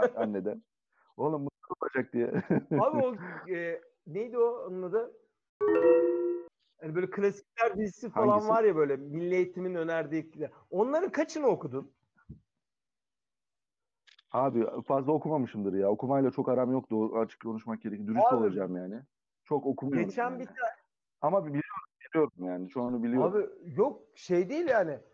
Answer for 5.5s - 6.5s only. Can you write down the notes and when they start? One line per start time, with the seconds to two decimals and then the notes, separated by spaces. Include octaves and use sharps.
5.61 G#4
5.68 E4
5.75 B4
5.82 F4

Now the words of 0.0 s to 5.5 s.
anneden. Oğlum mutlu olacak diye. Abi o e, neydi o onun adı?